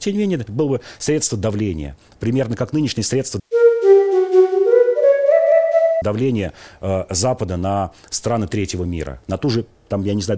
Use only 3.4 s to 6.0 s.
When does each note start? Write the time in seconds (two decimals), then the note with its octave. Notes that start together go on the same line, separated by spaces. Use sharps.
3.52 A#4
3.82 G4
4.12 F#4
4.32 F#4
4.52 G4
4.65 A#4
4.72 B4
4.96 D5
5.02 C#5
5.26 D5
5.32 E5
5.46 D5
5.52 E5
5.72 E5